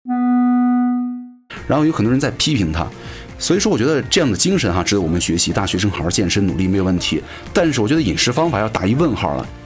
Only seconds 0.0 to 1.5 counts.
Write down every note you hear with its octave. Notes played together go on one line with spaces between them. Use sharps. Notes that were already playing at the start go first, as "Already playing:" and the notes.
B3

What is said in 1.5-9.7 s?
然后有很多人在批评他。所以说，我觉得这样的精神哈值得我们学习。大学生好好健身努力没有问题，但是我觉得饮食方法要打一问号了。